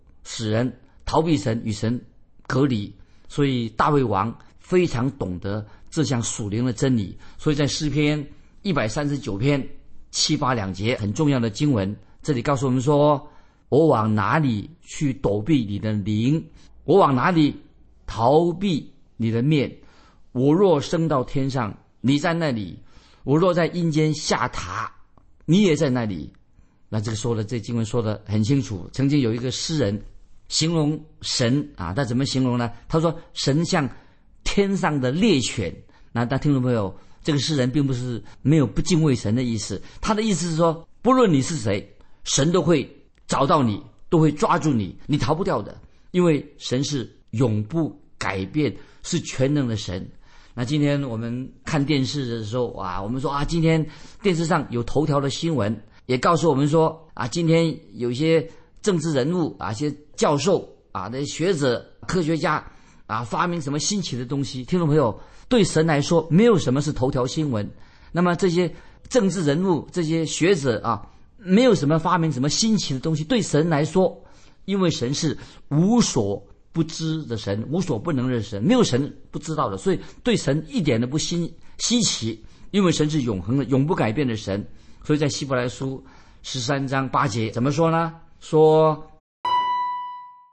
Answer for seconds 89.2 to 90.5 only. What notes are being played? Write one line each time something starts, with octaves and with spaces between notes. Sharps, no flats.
B5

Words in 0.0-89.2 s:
使人逃避神与神隔离。所以大卫王非常懂得。这项属灵的真理，所以在诗篇一百三十九篇七八两节很重要的经文，这里告诉我们说：我往哪里去躲避你的灵？我往哪里逃避你的面？我若升到天上，你在那里；我若在阴间下榻，你也在那里。那这个说的，这经文说的很清楚。曾经有一个诗人形容神啊，他怎么形容呢？他说：神像。天上的猎犬，那大听众朋友，这个诗人并不是没有不敬畏神的意思，他的意思是说，不论你是谁，神都会找到你，都会抓住你，你逃不掉的，因为神是永不改变，是全能的神。那今天我们看电视的时候啊，我们说啊，今天电视上有头条的新闻，也告诉我们说啊，今天有一些政治人物啊，一些教授啊，那些学者、科学家。啊，发明什么新奇的东西？听众朋友，对神来说，没有什么是头条新闻。那么这些政治人物、这些学者啊，没有什么发明什么新奇的东西。对神来说，因为神是无所不知的神，无所不能的神，没有神不知道的，所以对神一点都不新稀奇。因为神是永恒的、永不改变的神，所以在希伯来书十三章八节怎么说呢？说